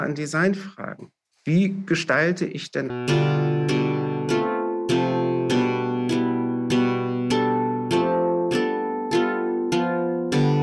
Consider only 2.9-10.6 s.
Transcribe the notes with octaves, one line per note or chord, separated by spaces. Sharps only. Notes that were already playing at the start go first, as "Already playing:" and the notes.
Already playing: B2
D3 G3 D4 F4
B2 G3 D4
A3 C4 F4 B4
C3 F3 A3 C4
B2 G3 B3 D4
G3 B3 E4
B2 G3 B3
G3 D4 A4
F3 A3 C4 G4
G3 B3 D4 A4
G3 B3 F4 A4
F3 B3 F4
D3 G3 B3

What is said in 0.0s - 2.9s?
an Designfragen. Wie gestalte ich denn